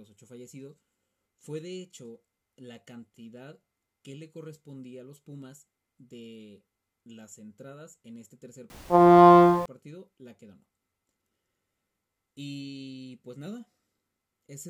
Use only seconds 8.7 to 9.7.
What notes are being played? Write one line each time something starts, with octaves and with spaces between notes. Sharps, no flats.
F3